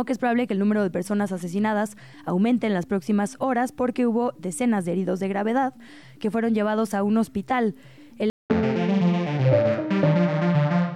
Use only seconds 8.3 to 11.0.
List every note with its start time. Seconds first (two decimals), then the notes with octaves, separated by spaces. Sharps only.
8.50 F2 A3 A4
8.63 C3
8.76 F3
8.88 G3
9.01 F3
9.13 F3
9.26 D3
9.39 C3
9.45 C5
9.51 A2 D4 D5
9.65 A2
9.77 D#4 D#5
9.90 G3
10.03 D#3 D4 D5
10.15 F3
10.28 D#3
10.41 F3
10.54 D3
10.70 F3